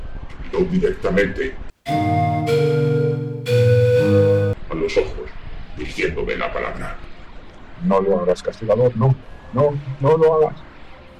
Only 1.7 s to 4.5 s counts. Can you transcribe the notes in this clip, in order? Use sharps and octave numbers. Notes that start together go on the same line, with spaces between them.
G2 A#2 D#3 F5
B2 D3 A#4
G2 A#2 B4
G#2 D#3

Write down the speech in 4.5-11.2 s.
a los ojos, dirigiéndome la palabra. No lo hagas, castigador, no. No, no lo hagas.